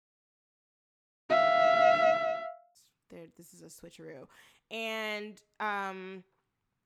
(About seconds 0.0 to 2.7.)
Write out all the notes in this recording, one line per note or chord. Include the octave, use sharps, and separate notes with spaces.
E5 F5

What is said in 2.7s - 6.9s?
there. This is a switcheroo, and um,